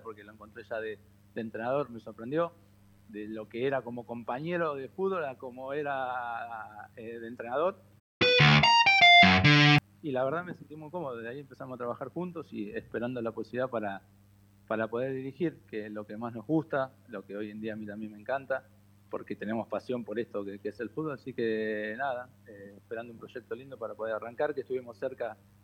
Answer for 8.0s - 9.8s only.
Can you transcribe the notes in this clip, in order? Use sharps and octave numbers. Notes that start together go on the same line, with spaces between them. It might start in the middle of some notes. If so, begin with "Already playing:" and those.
B4
D2
A#5
G5
F5
F#2
D3